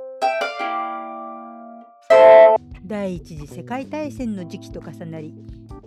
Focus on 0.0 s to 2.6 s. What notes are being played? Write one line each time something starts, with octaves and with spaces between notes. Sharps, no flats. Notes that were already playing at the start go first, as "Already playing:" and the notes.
Already playing: C4
E5 G5
D5 F5
A#3 E4 G4
A#3 E4 A4 C5 E5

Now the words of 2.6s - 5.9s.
第一次世界大戦の時期と重なり